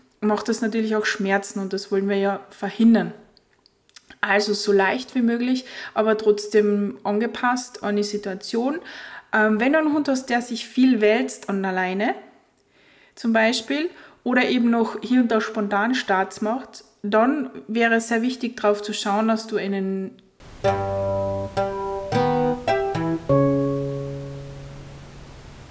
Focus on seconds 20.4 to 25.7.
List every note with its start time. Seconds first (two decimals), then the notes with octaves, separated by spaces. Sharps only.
20.64 G2 G3
21.57 G3
22.12 D#3 B3
22.68 G4 E5
22.95 E3
23.29 C#3 C#5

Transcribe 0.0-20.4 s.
macht das natürlich auch Schmerzen und das wollen wir ja verhindern. Also so leicht wie möglich, aber trotzdem angepasst an die Situation. Ähm, wenn du einen Hund hast, der sich viel wälzt an alleine, zum Beispiel, oder eben noch hier und da spontan Starts macht, dann wäre es sehr wichtig, darauf zu schauen, dass du einen,